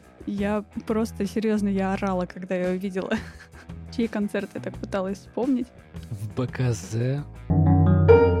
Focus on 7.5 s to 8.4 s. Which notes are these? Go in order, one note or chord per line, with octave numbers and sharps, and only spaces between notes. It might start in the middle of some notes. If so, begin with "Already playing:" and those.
Already playing: F#2 D#3 E3
F#2
F#3
F2 A#4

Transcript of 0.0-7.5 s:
Я просто, серьезно, я орала, когда я увидела, чей концерт я так пыталась вспомнить. в БКЗ.